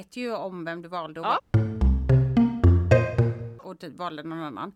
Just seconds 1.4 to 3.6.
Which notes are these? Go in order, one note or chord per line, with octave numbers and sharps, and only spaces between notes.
A2
C2
C3
A#3
F2
A#2 C5 D#5
A#2